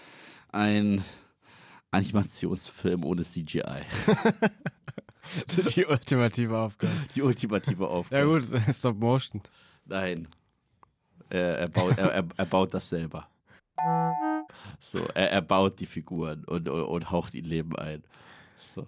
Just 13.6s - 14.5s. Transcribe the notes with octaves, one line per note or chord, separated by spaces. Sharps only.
E3 F#5 A5
D#4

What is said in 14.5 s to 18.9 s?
So, er, baut die Figuren und, und, und haucht ihnen Leben ein. So.